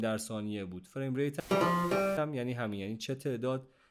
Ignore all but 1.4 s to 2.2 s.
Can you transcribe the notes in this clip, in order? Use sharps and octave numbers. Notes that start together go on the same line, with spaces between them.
G3
F3
G3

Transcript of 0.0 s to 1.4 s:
در ثانیه بود. frame rate